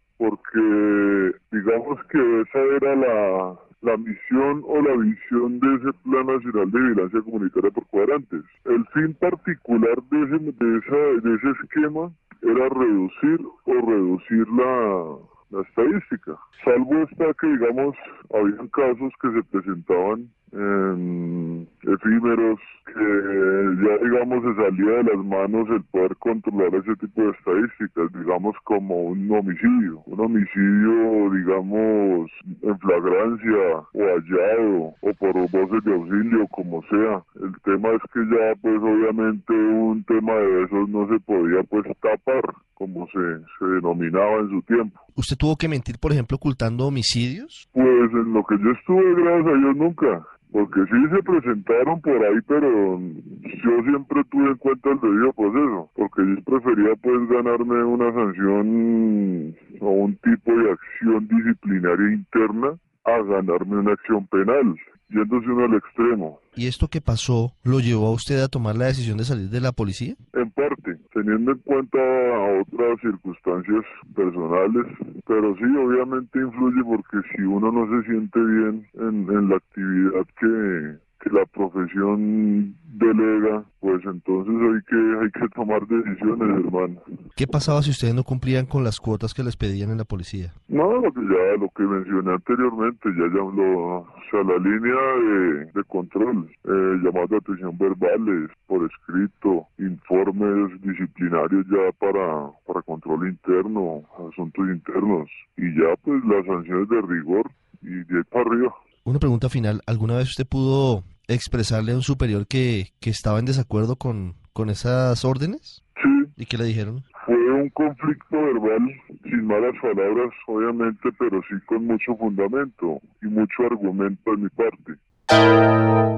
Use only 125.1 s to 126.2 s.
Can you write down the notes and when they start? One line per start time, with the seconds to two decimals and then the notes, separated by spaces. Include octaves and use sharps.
125.29 A2 E4 A#4 D#5 G5 A5